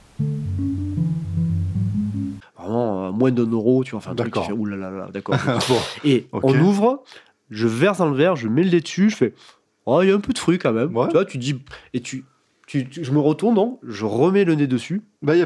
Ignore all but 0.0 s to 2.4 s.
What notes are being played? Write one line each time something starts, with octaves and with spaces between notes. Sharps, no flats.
D3 A3
F#2
C#4
F#2
D4
D3 E3
F#2
E3
F#2
G#2 F#3
G#3
G#2
C#4